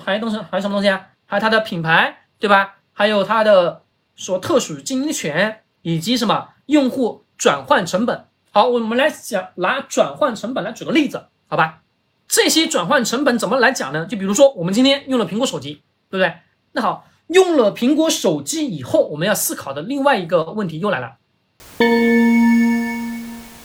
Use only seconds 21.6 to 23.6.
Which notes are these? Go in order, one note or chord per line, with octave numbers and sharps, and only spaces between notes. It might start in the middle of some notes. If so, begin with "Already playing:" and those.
A#3 A#5 A6 C#7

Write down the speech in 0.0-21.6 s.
还有东西？还有什么东西啊？还有它的品牌，对吧？还有它的所特许经营权以及什么？用户转换成本，好，我们来讲拿转换成本来举个例子，好吧？这些转换成本怎么来讲呢？就比如说我们今天用了苹果手机，对不对？那好，用了苹果手机以后，我们要思考的另外一个问题又来了。